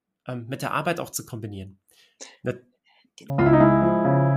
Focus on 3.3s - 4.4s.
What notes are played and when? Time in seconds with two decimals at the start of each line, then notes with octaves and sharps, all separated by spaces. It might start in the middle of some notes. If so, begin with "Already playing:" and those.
Already playing: C#3
3.38 C#2 F4
3.46 E4
3.53 D#4
3.60 G#3 E4
3.82 F3
4.05 C#3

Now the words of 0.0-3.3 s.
ähm, mit der Arbeit auch zu kombinieren. Ne, genau.